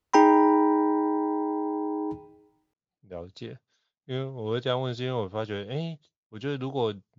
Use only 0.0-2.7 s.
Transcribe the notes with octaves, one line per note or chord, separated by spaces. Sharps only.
D#4 G#4 G5 A#5 B5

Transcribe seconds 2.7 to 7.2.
了解，因为我会这样问，是因为我发觉，哎，我觉得如果